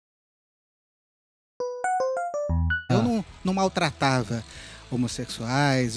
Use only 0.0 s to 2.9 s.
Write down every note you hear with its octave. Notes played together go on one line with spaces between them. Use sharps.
B4
F#5
C5
F5
D5
E2
F#6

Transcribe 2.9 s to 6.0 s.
Eu não, não maltratava homossexuais,